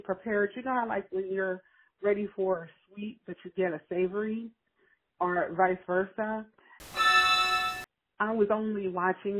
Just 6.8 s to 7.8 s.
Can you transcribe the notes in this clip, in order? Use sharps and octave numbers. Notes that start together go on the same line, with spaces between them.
F#4 E6 A6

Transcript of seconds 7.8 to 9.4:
I was only watching